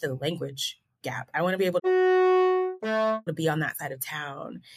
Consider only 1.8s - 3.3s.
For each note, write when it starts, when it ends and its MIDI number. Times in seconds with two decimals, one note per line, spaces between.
1.85 2.70 66
2.83 3.12 57